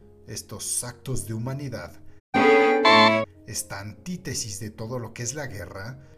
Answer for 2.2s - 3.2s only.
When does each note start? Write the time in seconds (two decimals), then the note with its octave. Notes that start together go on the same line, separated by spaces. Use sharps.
2.34 B3 C#4 D4 G#4 A4 G5
2.85 A2 E4 C#5 A5 C6 C#6